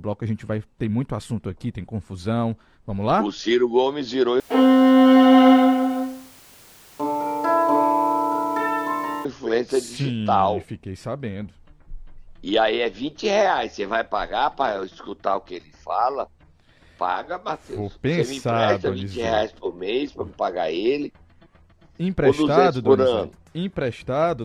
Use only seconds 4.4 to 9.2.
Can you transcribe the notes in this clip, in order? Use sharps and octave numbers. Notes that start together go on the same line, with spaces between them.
C4 F#5
D3
A#4
E4
D3
A#4
A4
C6
A#5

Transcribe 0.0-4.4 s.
bloco a gente vai ter muito assunto aqui, tem confusão. Vamos lá? O Ciro Gomes virou